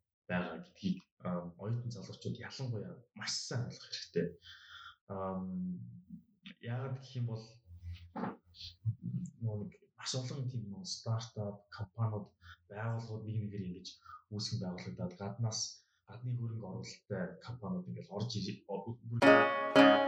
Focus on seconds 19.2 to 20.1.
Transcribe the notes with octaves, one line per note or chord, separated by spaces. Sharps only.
A#2 G#3 C#4
G#2 G#3 C#4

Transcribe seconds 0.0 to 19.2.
байгаа гэдгийг оюутан залуучууд ялангуяа маш сайн ойлгох хэрэгтэй. Яагаад гэх юм бол нэг маш олон тийм нөө стартап компаниуд байгууллагууд нэг нэгээр ингэж үүсгэн байгуулагдаад гаднаас гадны хөрөнгө оруулалттай компаниуд ингэж орж ирэх бүр